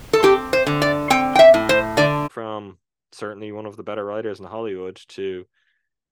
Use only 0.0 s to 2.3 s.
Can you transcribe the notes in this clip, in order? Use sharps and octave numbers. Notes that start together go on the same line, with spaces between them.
A4
C4 G4
C5
D3
D5
C4 G5
G5
E5
A2
C5
D3 D5